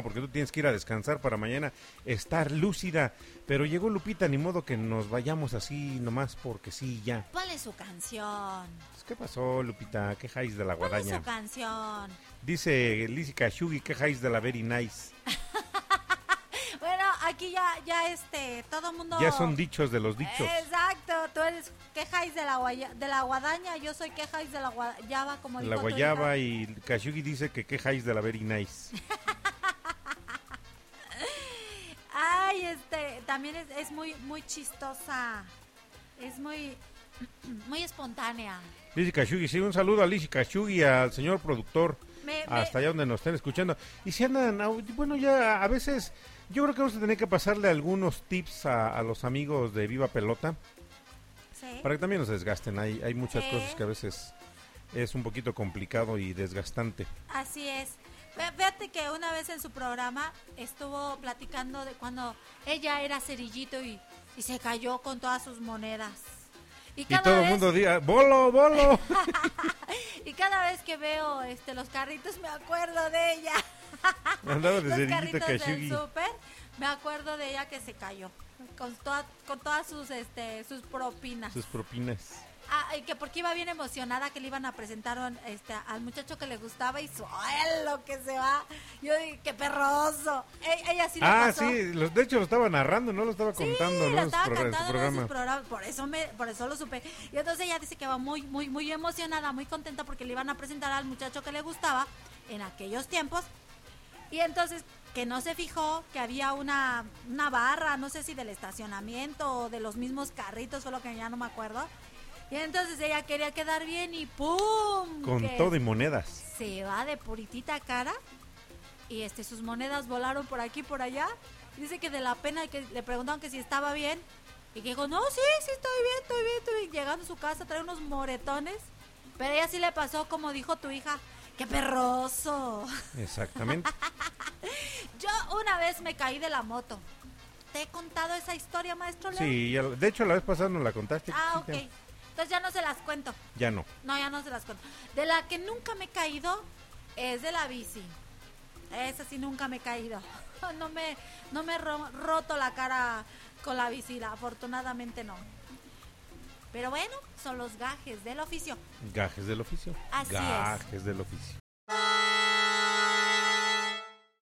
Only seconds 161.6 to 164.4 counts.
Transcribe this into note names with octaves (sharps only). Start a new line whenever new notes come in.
G#3 A4 E5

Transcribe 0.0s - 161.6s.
porque tú tienes que ir a descansar para mañana estar lúcida. Pero llegó Lupita, ni modo que nos vayamos así nomás porque sí, ya. Ponle su canción. Pues, ¿Qué pasó, Lupita? ¿Qué jáis de la Ponle guadaña? su canción. Dice Lizzy Kashugi, ¿qué jáis de la very nice? Bueno, aquí ya, ya este, todo mundo. Ya son dichos de los dichos. Exacto, tú eres quejáis de la, guaya- de la guadaña, yo soy quejáis de la guayaba, como La dijo guayaba y Kashugi dice que qué jáis de la very nice. Ay, este, también es, es muy, muy chistosa. Es muy, muy espontánea. Lizzy Kashugi, sí, un saludo a Lizzy Kashugi, al señor productor, Me- me- hasta allá donde nos estén escuchando. Y si andan, bueno, ya a veces, yo creo que vamos a tener que pasarle algunos tips a, a los amigos de Viva Pelota, Sí. para que también nos desgasten. Hay, hay muchas Sí. cosas que a veces es un poquito complicado y desgastante. Así es. Fí- Fíjate que una vez en su programa estuvo platicando de cuando ella era cerillito y, y se cayó con todas sus monedas. Y Y cada todo el vez, mundo diga, bolo, bolo. y cada vez que veo este los carritos me acuerdo de ella. Andaba de los cerillito carritos del Kashugi. súper, me acuerdo de ella que se cayó con toda- con todas sus este sus propinas. Sus propinas. Ah, y que porque iba bien emocionada que le iban a presentar este, al muchacho que le gustaba y suelo que se va. Yo dije, qué perroso. E- ella sí le Ah, pasó. sí, los, de hecho lo estaba narrando, no lo estaba contando, su estaba en su cantando en sus programa. programas, por eso me, por eso lo supe. Y entonces ella dice que va muy, muy, muy emocionada, muy contenta porque le iban a presentar al muchacho que le gustaba en aquellos tiempos. Y entonces que no se fijó que había una, una barra, no sé si del estacionamiento o de los mismos carritos, fue lo que ya no me acuerdo. Y entonces ella quería quedar bien y ¡pum! Con que todo y monedas. se va de puritita cara y este sus monedas volaron por aquí y por allá. Dice que de la pena que le preguntaron que si estaba bien y que dijo, "No, sí, sí estoy bien, estoy bien, estoy bien." Llegando a su casa trae unos moretones, pero ella sí le pasó como dijo tu hija, ¡qué perroso! Exactamente. Yo una vez me caí de la moto. ¿Te he contado esa historia, maestro Leo? Sí, ya- de hecho la vez pasada nos la contaste. Ah, ok. Entonces ya no se las cuento. Ya no. No, ya no se las cuento. De la que nunca me he caído es de la bici. Esa sí nunca me he caído. No me, no me he ro- roto la cara con la bici, afortunadamente no. Pero bueno, son los gajes del oficio. Gajes del oficio. Así es. Gajes del oficio.